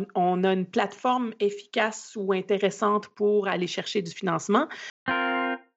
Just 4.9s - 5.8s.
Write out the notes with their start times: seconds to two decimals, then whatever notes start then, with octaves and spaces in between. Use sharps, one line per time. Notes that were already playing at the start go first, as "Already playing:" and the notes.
5.08 C4 F4 A#4